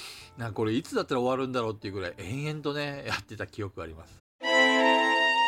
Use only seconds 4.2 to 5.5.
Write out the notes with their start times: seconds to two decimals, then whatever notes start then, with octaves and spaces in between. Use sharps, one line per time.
4.44 C4 E4 A4 B5
4.83 A#5